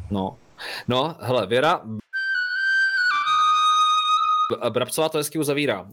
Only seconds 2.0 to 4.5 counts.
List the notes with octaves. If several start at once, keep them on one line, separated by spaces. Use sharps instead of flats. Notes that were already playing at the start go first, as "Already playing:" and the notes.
G6
F#6
G6
F#6
D6
D#6
E6
D#6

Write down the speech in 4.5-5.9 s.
Brabcová to hezky uzavírá.